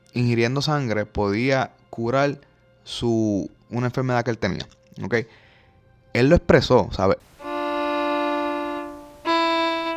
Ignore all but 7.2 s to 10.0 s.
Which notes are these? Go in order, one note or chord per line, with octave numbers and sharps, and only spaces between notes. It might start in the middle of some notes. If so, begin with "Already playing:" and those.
D4 F4
E4